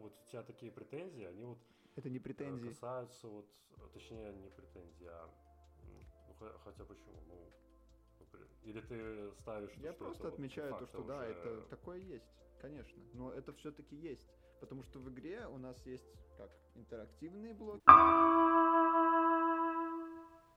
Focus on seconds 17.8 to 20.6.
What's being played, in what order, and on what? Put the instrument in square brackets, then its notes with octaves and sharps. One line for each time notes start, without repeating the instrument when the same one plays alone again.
[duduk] E4 [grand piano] C#6 D6 E6